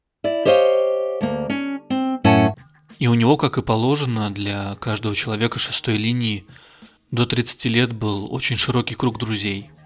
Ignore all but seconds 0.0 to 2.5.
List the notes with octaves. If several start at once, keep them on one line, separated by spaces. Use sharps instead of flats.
E4 D5
G4 C5 C#5 D#5 F5
D2 A#3
C#4
C4
F#2 A2 C#4 E4 F#5 A5